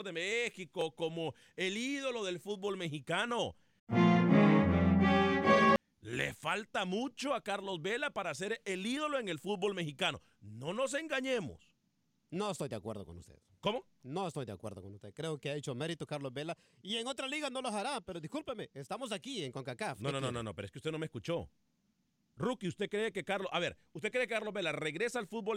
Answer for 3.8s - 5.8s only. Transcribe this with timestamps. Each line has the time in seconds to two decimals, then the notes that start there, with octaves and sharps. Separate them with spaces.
3.92 A#2 F3 A3 B3 F4
4.28 D#3 E3 G#3 C#4
4.65 F2 E3 G3
5.02 C#4 G4
5.44 E3 G#3 A3 G4 C#5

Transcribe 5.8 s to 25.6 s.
le falta mucho a Carlos Vela para ser el ídolo en el fútbol mexicano. No nos engañemos. No estoy de acuerdo con usted. ¿Cómo? No estoy de acuerdo con usted. Creo que ha hecho mérito Carlos Vela y en otra liga no lo hará, pero discúlpeme, estamos aquí en CONCACAF. No, no, no, no, no, pero es que usted no me escuchó. Rookie, ¿usted cree que Carlos, a ver, ¿usted cree que Carlos Vela regresa al fútbol